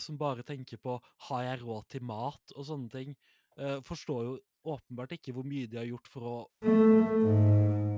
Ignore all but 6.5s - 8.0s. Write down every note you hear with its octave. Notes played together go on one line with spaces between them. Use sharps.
A3
G#2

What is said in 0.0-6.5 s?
som bare tenker på 'har jeg råd til mat' og sånne ting, eh, forstår jo åpenbart ikke hvor mye de har gjort for å